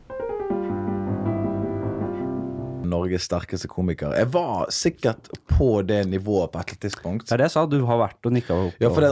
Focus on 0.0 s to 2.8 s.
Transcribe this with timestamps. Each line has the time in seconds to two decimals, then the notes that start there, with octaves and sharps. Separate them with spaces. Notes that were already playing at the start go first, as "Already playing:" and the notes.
0.10 C5
0.20 A#4
0.29 G#4
0.40 G4
0.50 G3 F4
0.69 G2
0.87 G3
1.07 G#1
1.26 G#1 E4
1.44 G3
1.63 G3
1.82 G#1
2.01 G3 F4
2.20 C3
2.39 G3
2.58 C2